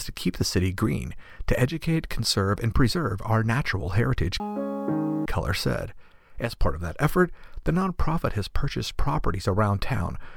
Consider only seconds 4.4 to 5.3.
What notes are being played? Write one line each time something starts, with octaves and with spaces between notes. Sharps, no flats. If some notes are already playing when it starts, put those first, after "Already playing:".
Already playing: G#3 G#5
C#4
D#3